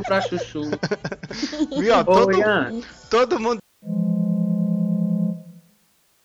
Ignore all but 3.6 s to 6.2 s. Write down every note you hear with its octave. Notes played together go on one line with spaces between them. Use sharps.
E3 F3 G#3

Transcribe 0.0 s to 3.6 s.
pra chuchu. Viu, ó, Ô, todo, Ian, todo mundo